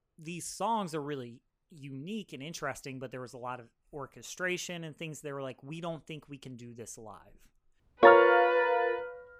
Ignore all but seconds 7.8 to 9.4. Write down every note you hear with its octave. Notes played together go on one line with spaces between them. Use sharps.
F4 A#4 B4 C#5 F5 A#5 F6 A6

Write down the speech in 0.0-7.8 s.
these songs are really unique and interesting, but there was a lot of orchestration and things. They were like, we don't think we can do this live.